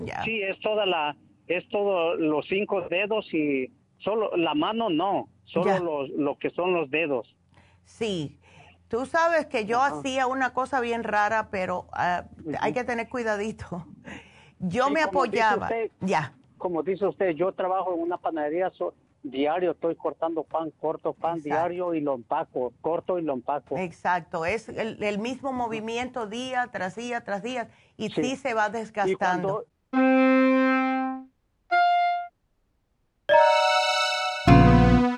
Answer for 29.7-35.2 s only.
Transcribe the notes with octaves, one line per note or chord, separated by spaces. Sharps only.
C4
F5
D5 D#5 F#5 A#5 E6
A#1 C#3 B3 F4